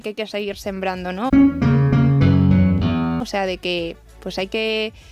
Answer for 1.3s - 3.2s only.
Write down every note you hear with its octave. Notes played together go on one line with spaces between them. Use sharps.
E2 C#4
C#3 A#3
C#3 A#3
F#2 E3
E2 F#3
E2